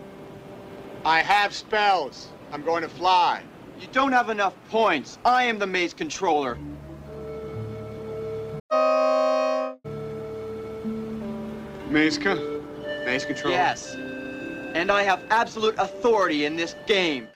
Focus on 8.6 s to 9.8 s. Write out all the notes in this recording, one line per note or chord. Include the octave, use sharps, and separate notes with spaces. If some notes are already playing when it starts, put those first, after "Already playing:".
C4 C#5 D#5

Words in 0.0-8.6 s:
I have spells. I'm going to fly. You don't have enough points. I am the maze controller.